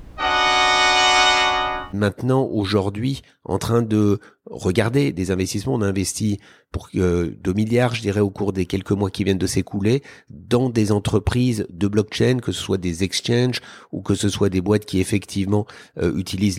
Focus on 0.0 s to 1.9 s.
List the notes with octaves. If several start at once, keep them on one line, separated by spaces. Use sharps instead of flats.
C#4 D4 F#4 B4 D#5 F#5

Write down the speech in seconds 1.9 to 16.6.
maintenant, aujourd'hui, en train de regarder des investissements. On a investi pour euh, 2 milliards, je dirais, au cours des quelques mois qui viennent de s'écouler, dans des entreprises de blockchain, que ce soit des exchanges ou que ce soit des boîtes qui effectivement euh, utilisent